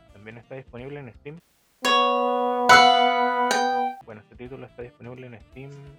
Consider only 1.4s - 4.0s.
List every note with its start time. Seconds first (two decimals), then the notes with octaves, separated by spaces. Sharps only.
1.85 B3 C#5
2.69 B4 F5 F#5 E6 F#6
3.51 G5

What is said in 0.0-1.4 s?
También está disponible en Steam.